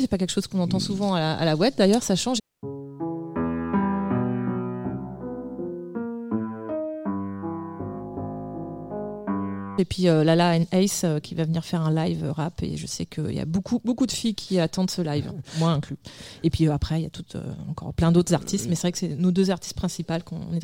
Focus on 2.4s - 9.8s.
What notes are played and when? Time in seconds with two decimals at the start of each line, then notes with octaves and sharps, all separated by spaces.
2.63 C#3
3.00 E3
3.36 E2
3.73 G3
4.10 B2
4.47 F#3
4.84 C2
5.21 B3
5.59 F3
5.95 A#3
6.31 A2
6.69 D#4
7.05 G2
7.43 E3
7.80 G#1
8.17 G#1
8.54 E3
8.90 G#3
9.27 G2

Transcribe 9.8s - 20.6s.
Et puis Lala and Ace qui va venir faire un live rap. Et je sais qu'il y a beaucoup, beaucoup de filles qui attendent ce live, moi inclus. Et puis après, il y a tout, encore plein d'autres artistes, mais c'est vrai que c'est nos deux artistes principales qu'on est